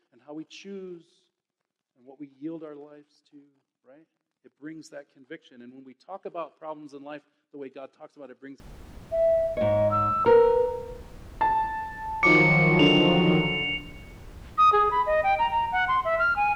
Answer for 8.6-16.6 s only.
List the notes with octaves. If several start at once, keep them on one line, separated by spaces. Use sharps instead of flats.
E5
G#2 C#5 D#5
E6
A#4 B4
A5
D#3 F3 F#3 D6 C#7
D3 F7
D#6
G#4
B5
D#5
G5
A#5
A#5
F#5
C6
E5
F6
G#5